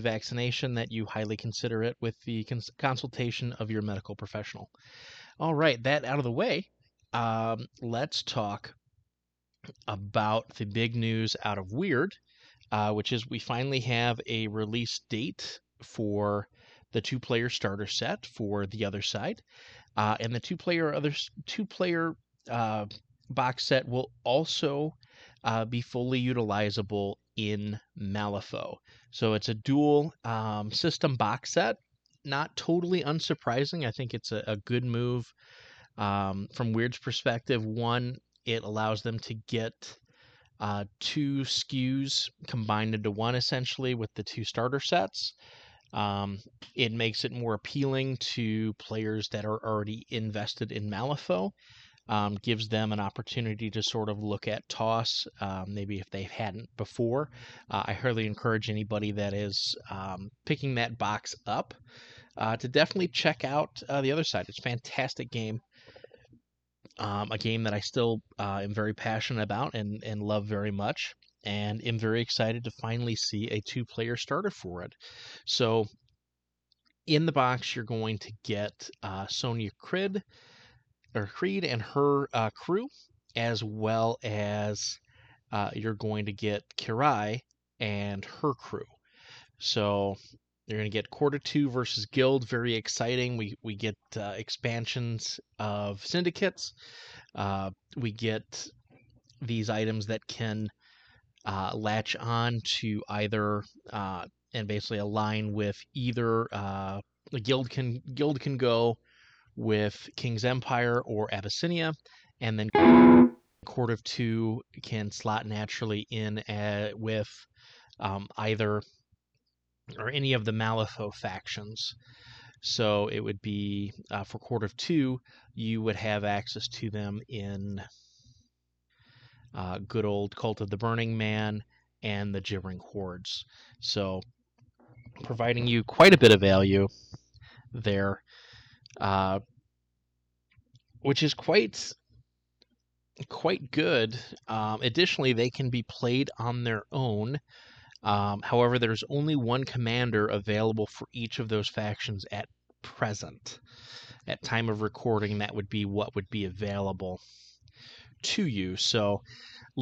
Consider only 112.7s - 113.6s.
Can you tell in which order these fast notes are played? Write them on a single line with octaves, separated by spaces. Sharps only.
G#4 E4 F4 B3